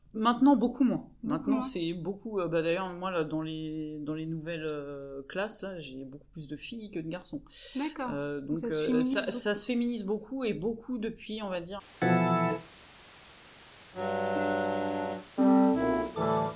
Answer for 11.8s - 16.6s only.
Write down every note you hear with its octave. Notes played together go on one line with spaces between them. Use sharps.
B2 E3 F3 E4 A4 F#5
G2 F#3
D4
G3 C4 A4
B1 A#2 E4
D2 A2 E3 G3 A4 D6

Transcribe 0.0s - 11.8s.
Maintenant beaucoup moins. Maintenant c'est beaucoup. Euh, bah, D'ailleurs moi là dans les dans les nouvelles euh, classes là j'ai beaucoup plus de filles que de garçons. D'accord. Euh, donc ça se, ça, ça se, féminise beaucoup et beaucoup depuis on va dire